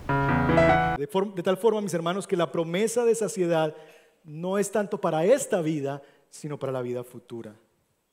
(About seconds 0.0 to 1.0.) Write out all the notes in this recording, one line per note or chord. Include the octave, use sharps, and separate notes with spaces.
C#3
E2
E3
E5
E3 F#5